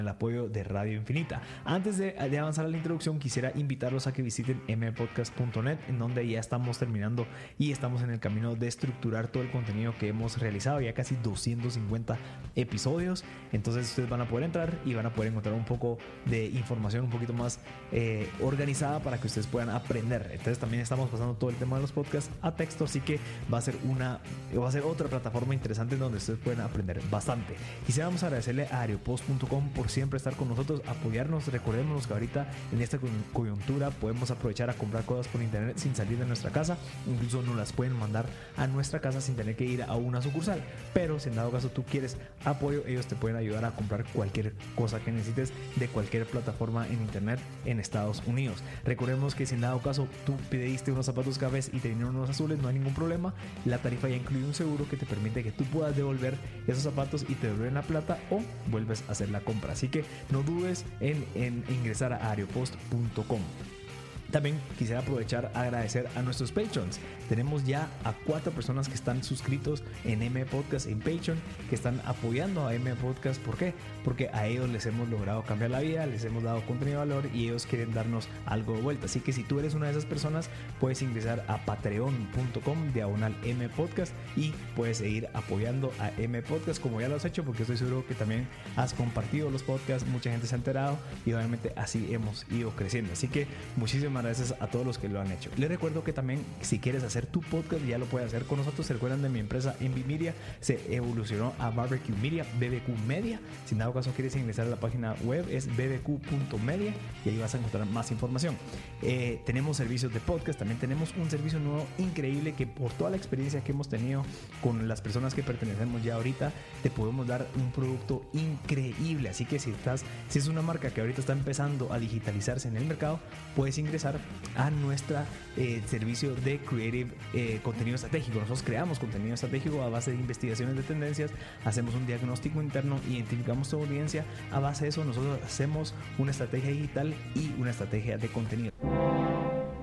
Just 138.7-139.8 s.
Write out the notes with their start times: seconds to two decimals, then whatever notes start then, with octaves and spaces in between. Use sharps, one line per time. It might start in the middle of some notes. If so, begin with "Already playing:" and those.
138.82 C#2 G2 A#2 D3 E3 G#3 C4